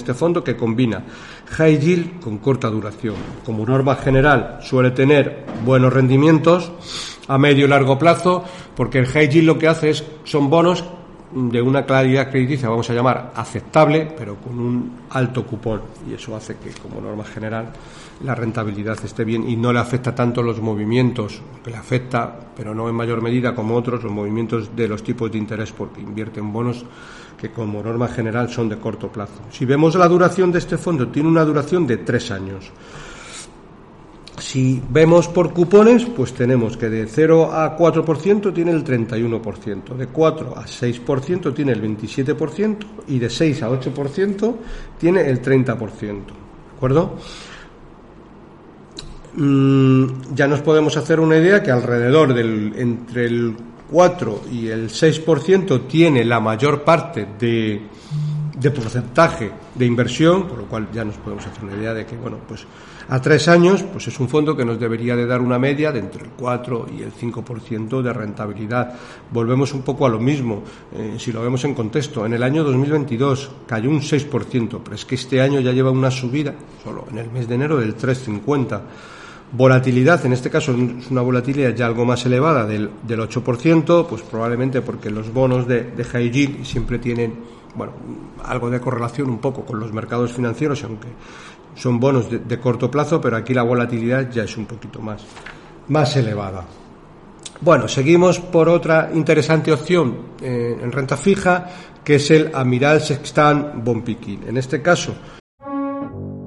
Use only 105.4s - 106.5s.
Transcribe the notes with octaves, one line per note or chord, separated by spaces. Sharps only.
C#4
G1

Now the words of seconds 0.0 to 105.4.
este fondo que combina high yield con corta duración. Como norma general suele tener buenos rendimientos a medio y largo plazo, porque el high yield lo que hace es son bonos de una calidad crediticia, vamos a llamar aceptable, pero con un alto cupón. Y eso hace que, como norma general, la rentabilidad esté bien y no le afecta tanto los movimientos, que le afecta, pero no en mayor medida como otros, los movimientos de los tipos de interés, porque invierte en bonos que como norma general son de corto plazo. Si vemos la duración de este fondo, tiene una duración de tres años. Si vemos por cupones, pues tenemos que de 0 a 4% tiene el 31%, de 4 a 6% tiene el 27% y de 6 a 8% tiene el 30%. ¿De acuerdo? Mm, ya nos podemos hacer una idea que alrededor del entre el 4 y el 6% tiene la mayor parte de, de porcentaje de inversión, con lo cual ya nos podemos hacer una idea de que, bueno, pues a tres años, pues es un fondo que nos debería de dar una media de entre el 4 y el 5% de rentabilidad. Volvemos un poco a lo mismo, eh, si lo vemos en contexto. En el año 2022 cayó un 6%, pero es que este año ya lleva una subida, solo en el mes de enero, del 3,50%. Volatilidad, en este caso es una volatilidad ya algo más elevada del, del 8%, pues probablemente porque los bonos de, de high siempre tienen bueno, algo de correlación un poco con los mercados financieros, aunque son bonos de, corto plazo, pero aquí la volatilidad ya es un poquito más, más elevada. Bueno, seguimos por otra interesante opción eh, en renta fija, que es el Amiral Sextan Bonpiquín. En este caso,